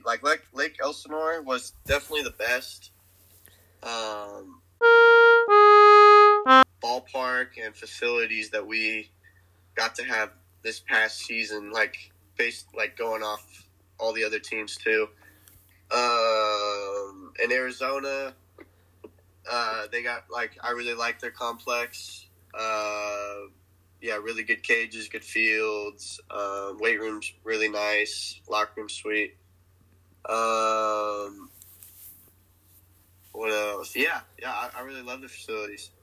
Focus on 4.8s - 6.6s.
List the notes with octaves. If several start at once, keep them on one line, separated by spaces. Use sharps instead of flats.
A#4
G#4
C4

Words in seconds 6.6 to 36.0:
ballpark and facilities that we got to have this past season. Like based like going off all the other teams too. Um, in Arizona, uh, they got like I really like their complex. Uh, yeah, really good cages, good fields. Um, weight rooms really nice. Locker room sweet. Um, what else? Yeah, yeah, I, I really love the facilities.